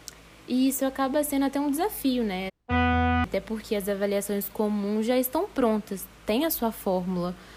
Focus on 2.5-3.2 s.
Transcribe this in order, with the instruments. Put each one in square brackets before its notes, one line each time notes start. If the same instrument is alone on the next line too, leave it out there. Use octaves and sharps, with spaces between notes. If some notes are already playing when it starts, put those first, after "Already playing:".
[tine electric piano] E2 [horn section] B3
[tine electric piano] E2